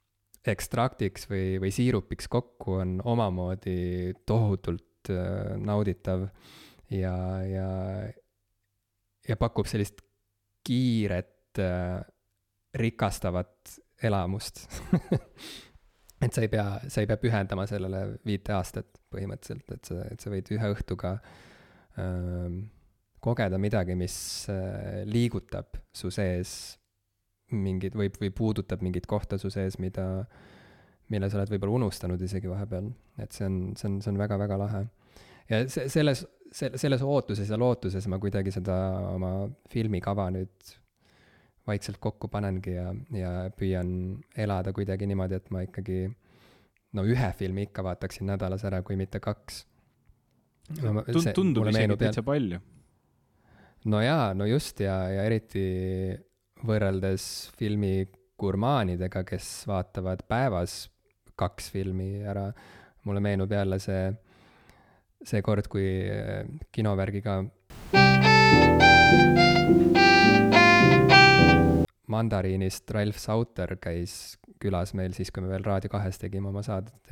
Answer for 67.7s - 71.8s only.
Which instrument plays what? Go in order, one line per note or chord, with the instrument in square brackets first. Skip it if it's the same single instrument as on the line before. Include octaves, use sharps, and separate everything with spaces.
[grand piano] C2 C3 G3 [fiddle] G4
[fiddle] A4
[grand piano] E2 B2 G3 B3 D4
[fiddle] G5
[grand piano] G1 G2 F3 B3
[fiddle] F5
[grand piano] G2 F3 C4 E4
[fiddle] G4
[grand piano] A2 G3 B3 D4
[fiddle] F4
[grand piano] D2 C3 E3 G3
[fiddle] G4
[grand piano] E2 D3 G3 C4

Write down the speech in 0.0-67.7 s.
ekstraktiks või, või siirupiks kokku, on omamoodi tohutult äh, nauditav ja, ja, ja pakub sellist kiiret äh,, rikastavat elamust. Et sa ei pea, sa ei pea pühendama sellele viite aastat põhimõtteliselt, et sa, et sa võid ühe õhtuga ähm, kogeda midagi, mis äh, liigutab su sees mingid või, või puudutab mingit kohta su sees, mida, mille sa oled võib-olla unustanud isegi vahepeal. et see on, see on, see on väga-väga lahe. ja see, selles, selles ootuses ja lootuses ma kuidagi seda oma filmikava nüüd vaikselt kokku panengi ja, ja püüan elada kuidagi niimoodi, et ma ikkagi no ühe filmi ikka vaataksin nädalas ära, kui mitte kaks no,. tundub isegi täitsa palju. No jaa, no just ja, ja eriti võrreldes filmi gurmaanidega, kes vaatavad päevas kaks filmi ära. mulle meenub jälle see, see kord, kui kinovärgiga